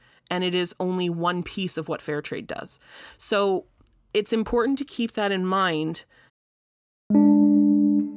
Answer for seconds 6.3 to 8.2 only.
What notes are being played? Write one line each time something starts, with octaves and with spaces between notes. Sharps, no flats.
G#3 D4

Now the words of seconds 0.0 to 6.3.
and it is only one piece of what fair trade does. So it's important to keep that in mind